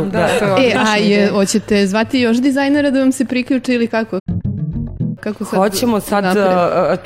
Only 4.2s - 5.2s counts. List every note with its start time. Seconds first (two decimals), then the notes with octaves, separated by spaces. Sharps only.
4.28 F#2 A2 F3
4.44 G2 C3 G3 G#3
4.57 D3 E3
4.71 D1 G#1 D3 A#3
4.87 F1
5.00 B2 E3 G#3 A#3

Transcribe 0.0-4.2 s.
da, da. To je e, a je, hoćete zvati još dizajnera da vam se priključe ili kako?